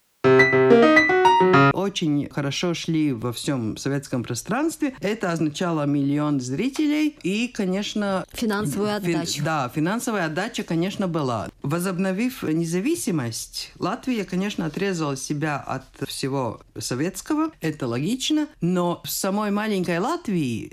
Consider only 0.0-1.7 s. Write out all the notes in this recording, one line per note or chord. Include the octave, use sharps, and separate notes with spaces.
C3
B6
C3
A#3
D#4
B6
F#4
A#5
F#3
C#3